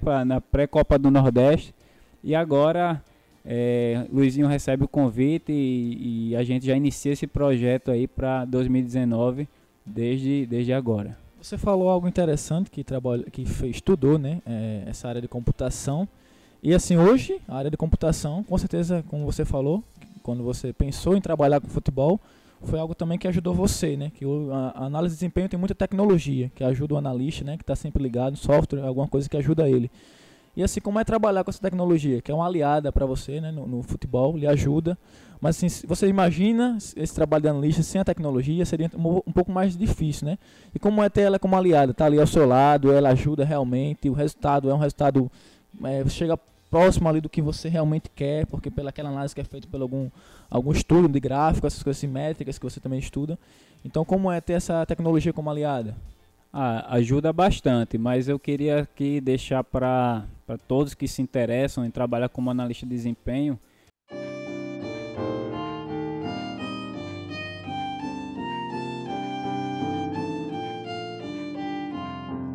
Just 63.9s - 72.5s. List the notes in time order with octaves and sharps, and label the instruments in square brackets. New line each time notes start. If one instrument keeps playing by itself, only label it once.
[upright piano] C3 G3 D4 F4 [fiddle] D5
[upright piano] C3 G3 D4 F4
[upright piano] C2 A#2 A3 D#4 G4 [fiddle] D5
[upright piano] C2 A#2 A3 D#4 G4 [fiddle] C5
[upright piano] D#2 D#3 A3 [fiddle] F4
[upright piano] D#2 D#3 A3 [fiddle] G4
[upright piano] A#2 G3 C4 D#4 [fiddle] F5
[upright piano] A#2 G3 C4 D#4 [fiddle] D#5
[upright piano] G1 G2 F3 [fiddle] D5
[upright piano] G1 G2 F3 [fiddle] D#5
[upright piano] D2 D3 G3 C4 [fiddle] G5
[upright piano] D2 D3 G3 C4 [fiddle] A5
[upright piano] C3 F3 A#3 [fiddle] A#5
[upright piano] C3 F3 A#3 [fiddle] A5
[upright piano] C3 G3 D4 G4 [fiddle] G5
[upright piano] C3 G3 D4 G4
A1 G2 D#3 A3 C4
[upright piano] A1 G2 D#3 A3 C4 [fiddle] A5
[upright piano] A#2 F3 A3 [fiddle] G5
[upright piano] A#2 F3 A3 [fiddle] F5
[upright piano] D#2 D3 G3 D4 F4 [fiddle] D5
[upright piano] D#2 D3 G3 D4 F4 [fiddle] G4
[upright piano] F2 C3 G3 C4 [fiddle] F4
[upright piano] F2 C3 G3 C4